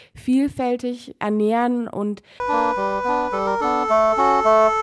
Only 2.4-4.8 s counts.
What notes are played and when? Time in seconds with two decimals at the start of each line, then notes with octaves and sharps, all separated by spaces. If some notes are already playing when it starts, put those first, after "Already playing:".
Already playing: B4
2.49 A#3 D4
2.77 G3
3.04 B3 D4
3.32 G3 A4
3.47 A#4
3.60 B3 D4 A4
3.89 A3
4.17 C#4 F#4
4.45 A3